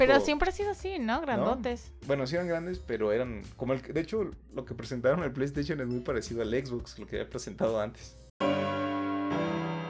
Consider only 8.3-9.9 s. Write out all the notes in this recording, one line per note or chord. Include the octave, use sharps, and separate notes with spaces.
G2 D3 G3 C#5
E2 E3 G3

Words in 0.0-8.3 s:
Pero siempre ha sido así, ¿no? Grandotes. Bueno, sí eran grandes, pero eran como el que- de hecho lo que presentaron el PlayStation es muy parecido al Xbox, lo que había presentado antes.